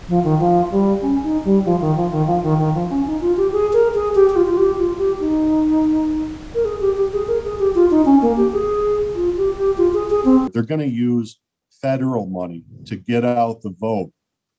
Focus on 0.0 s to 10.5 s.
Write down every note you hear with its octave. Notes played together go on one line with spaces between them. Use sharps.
F3
D#3
F3
G3
C#4
D#4
G3
F3
D#3
F3
D#3
F3
D#3
D#3
F3
C#4
D#4
F4
G4
G#4
A#4
G#4
G4
G4
F4
F4
G4
F4
G4
D#4
A#4
G#4
G4
G4
G#4
A#4
G#4
G4
F4
D#4
C#4
A#3
G4
G#4
F4
G4
G4
F4
G#4
G#4
C4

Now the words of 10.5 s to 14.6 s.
They're going to use federal money to get out the vote